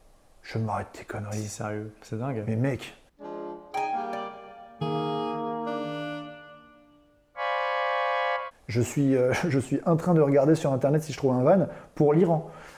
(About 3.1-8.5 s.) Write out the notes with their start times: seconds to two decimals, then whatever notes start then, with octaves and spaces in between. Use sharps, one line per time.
3.20 F3 G#3 D4
3.74 D#4 G#4 G5 G#5
3.92 G3 A#3
4.13 D5
4.81 D#3 A#3 G#4
5.66 D4
7.37 C5 D5 F5 G#5 B5 C#6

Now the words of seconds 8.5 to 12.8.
je suis, euh, je suis en train de regarder sur internet si je trouve un van pour l'Iran.